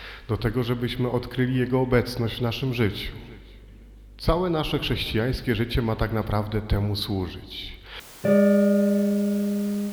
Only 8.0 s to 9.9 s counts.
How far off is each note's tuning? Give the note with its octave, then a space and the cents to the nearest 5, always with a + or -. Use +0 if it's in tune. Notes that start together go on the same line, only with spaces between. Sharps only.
G#3 -30 D5 +0